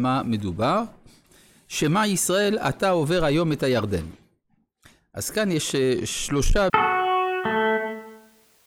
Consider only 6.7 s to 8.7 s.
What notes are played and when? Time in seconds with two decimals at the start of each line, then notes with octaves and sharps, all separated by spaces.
6.74 A4
6.78 F#4
7.45 A3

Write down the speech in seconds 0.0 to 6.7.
מה מדובר. שמע ישראל, אתה עובר היום את הירדן. אז כאן יש אה, שלושה